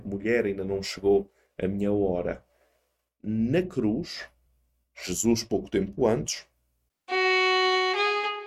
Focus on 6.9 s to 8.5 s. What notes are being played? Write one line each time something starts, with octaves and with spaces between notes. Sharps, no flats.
F#4
G#4